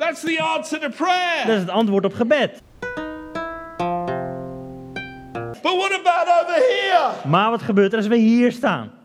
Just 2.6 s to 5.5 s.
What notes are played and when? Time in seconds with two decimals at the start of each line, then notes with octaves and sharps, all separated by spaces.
2.82 B4
2.97 D#4
3.35 E4
3.79 F3
4.08 C3
4.96 G5
5.35 A#2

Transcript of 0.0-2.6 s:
That's the answer to Dat prayer. is het antwoord op gebed.